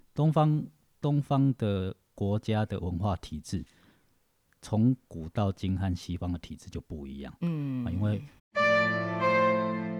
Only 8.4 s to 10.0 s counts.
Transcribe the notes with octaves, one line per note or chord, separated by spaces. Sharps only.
A2 F3 A3 D5
C5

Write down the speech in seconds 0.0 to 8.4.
东方东方的国家的文化体制，从古到今和西方的体制就不一样。嗯，因为。